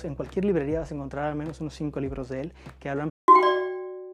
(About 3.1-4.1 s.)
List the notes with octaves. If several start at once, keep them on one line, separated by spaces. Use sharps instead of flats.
F#4
G5
D5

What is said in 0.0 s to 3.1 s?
En cualquier librería vas a encontrar al menos unos cinco libros de él que hablan